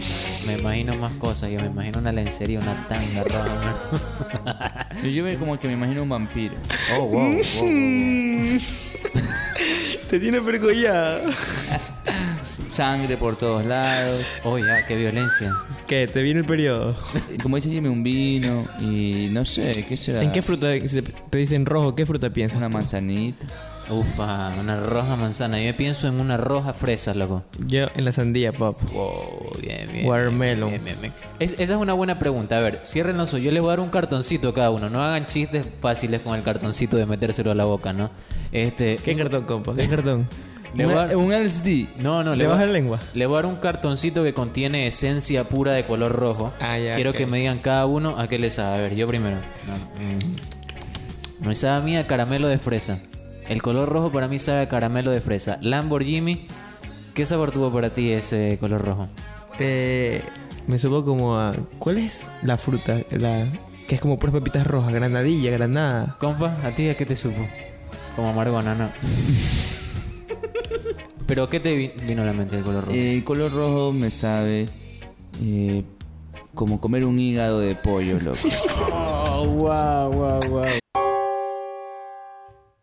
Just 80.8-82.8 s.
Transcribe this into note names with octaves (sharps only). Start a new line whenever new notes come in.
G4 C#5 G5 C6 C#6